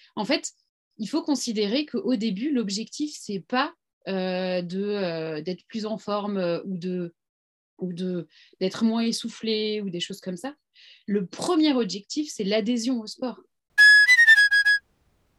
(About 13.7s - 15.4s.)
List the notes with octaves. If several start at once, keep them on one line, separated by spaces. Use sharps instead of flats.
G#6
B6
A#6
A6
G#6
G#6
G#6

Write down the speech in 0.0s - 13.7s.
en fait, il faut considérer qu'au début, l'objectif, c'est pas euh, euh, d'être plus en forme ou de ou d'être moins essoufflé ou des choses comme ça. Le premier objectif, c'est l'adhésion au sport.